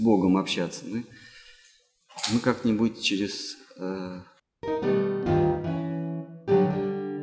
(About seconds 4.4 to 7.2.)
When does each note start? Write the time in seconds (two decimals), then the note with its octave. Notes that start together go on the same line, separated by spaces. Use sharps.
4.63 D#4 A#4
4.82 B2 D#3 G3 A3 B3
5.26 D2 G2 D#3 G3 F4
5.64 E3 C#4
6.48 B2 D3 F#3 G3 A3 G4
6.70 D3 G3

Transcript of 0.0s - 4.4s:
Богом общаться. Мы, мы как-нибудь через э,